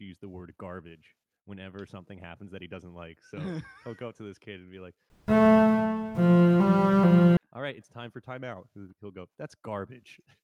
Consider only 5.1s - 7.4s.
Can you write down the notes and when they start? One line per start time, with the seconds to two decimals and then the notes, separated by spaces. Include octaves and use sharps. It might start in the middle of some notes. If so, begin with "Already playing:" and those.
5.29 A3
6.16 F3
6.60 G3
7.03 F3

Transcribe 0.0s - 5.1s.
use the word garbage whenever something happens that he doesn't like. So he'll go up to this kid and be like,